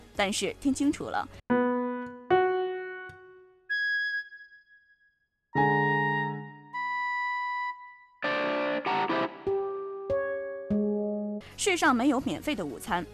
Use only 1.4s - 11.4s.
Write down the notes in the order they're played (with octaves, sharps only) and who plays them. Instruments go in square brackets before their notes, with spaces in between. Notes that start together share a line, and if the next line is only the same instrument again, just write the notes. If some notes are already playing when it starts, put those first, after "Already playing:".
[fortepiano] B3
F#4
[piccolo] G#6
[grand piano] D3 G#3 G#5 [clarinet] A#5
[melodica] B5
[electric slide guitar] D4 C5 D5
G4 F#5 A5 A#5
E4 G4 G#4 C5 D5 E5
[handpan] G4
C#5
G#3